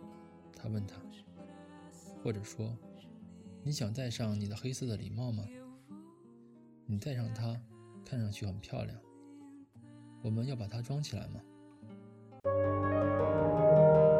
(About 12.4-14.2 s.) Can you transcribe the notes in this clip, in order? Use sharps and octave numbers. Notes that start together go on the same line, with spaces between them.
G2 C#5
G1
G3 C#5
D#5
G1 C#5
D#2 A#4
F1
G#4
D#3
A#4
G3
D#2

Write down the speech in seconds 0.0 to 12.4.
他问他，或者说。你想戴上你的黑色的礼帽吗？你戴上它，看上去很漂亮。我们要把它装起来吗？